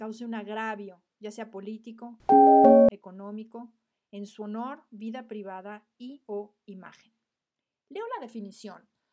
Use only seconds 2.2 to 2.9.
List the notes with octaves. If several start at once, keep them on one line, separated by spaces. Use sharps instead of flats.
C#4 G#4 G5
D#5
A#3 C#5